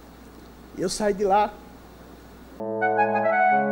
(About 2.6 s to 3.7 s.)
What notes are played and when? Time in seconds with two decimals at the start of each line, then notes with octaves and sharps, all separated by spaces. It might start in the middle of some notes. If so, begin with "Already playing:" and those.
Already playing: A2 G#3
2.81 F#5
2.98 G#5
3.14 G#5
3.25 E5
3.32 F#5
3.48 C#3 G#3